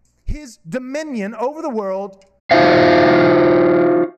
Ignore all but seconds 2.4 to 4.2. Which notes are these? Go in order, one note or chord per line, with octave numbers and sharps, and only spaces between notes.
D#4 F4 F#4 C5 E5 F5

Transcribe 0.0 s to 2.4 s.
his dominion over the world